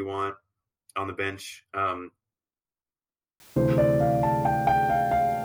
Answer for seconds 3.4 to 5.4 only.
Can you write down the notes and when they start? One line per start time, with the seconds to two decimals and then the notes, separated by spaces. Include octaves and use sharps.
3.56 D2 C3 E3 A3 C5
3.78 D5
4.00 F5
4.23 A5
4.45 G5
4.67 G5
4.90 F5
5.11 F5